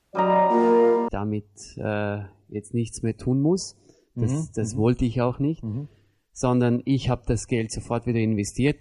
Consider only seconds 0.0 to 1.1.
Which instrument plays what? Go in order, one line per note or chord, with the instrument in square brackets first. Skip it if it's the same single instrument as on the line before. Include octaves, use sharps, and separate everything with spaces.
[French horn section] F#3 D5 [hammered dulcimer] G3 D#5 A#5
[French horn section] A#3 [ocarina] F4